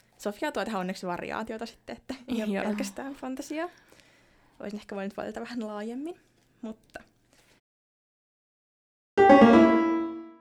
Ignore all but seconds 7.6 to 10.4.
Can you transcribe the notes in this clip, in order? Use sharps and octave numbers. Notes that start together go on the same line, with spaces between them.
G4
C#4
A#3
E4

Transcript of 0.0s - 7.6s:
Sofia tuo tähän onneksi variaatiota sitten, että ei ole pelkästään fantasiaa. Voisin ehkä voinut valita vähän laajemmin, mutta...